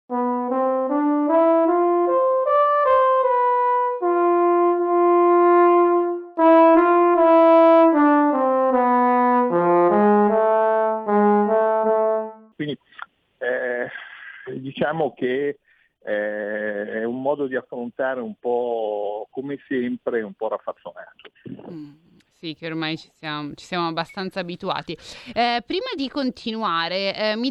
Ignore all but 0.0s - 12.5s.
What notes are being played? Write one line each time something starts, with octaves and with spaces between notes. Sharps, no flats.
B3
C4
D4
E4
F4
C5
D5
C5
B4
F4
F4
E4
F4
E4
D4
C4
B3
F3
G#3
A3
G#3
A3
A3